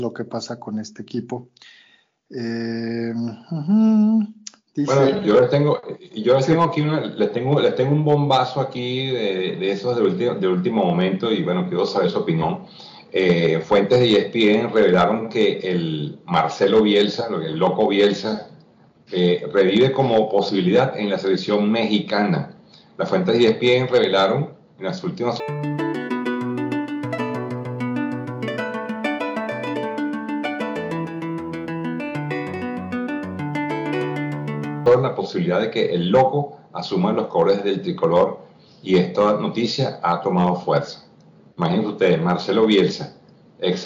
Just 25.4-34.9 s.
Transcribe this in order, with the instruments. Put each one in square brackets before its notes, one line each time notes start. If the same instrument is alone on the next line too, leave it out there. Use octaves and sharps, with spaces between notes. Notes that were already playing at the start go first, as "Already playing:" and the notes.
Already playing: [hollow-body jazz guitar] A4 D5
D3
D4
D4 E4 A4
B3 F#4
B3 F#4
B3 F#4 B4
B2
D4
D4
D4
B2
E5
B3 A4 D5
B2
B2
B2
B3
D4
B2
B2
A3
D5
A3 B4 E5
A3
A3
D4 D5 F#5
D4 B4 E5
A3 E5
B2 D5
D4 B4
A4 D5
A3
D4
A3
D4
D4 D5 F#5
A3 B4 E5
E2 A4 D5
E3
E3
E3
E2
E3
E3
B3
D4
D3
D4 F#4 B4
F#2
F#4
B3
F#2
B3
D4
F#2
D3
D4
D2 E4 A4
D4
F#4 B4
D3
D4
D2
A3
D3